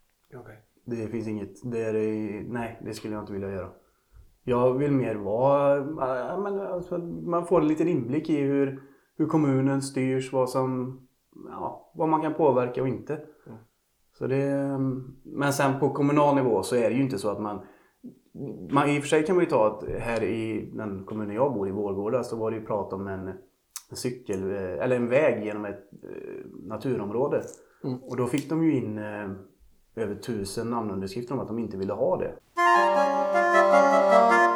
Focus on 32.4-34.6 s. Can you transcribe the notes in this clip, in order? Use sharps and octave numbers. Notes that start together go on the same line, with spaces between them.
F4 C6
A#5
G3 G#5
A#5
C#4 G#5
G3
F4 F5
G3 E5
C#4 F5
G3 E5
A#3 E5
F4 F5